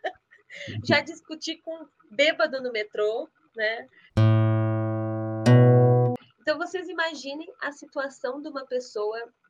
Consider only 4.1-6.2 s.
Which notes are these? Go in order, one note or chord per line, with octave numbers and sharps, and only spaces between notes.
A2
B2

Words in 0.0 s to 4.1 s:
já discuti com bêbado no metrô, né?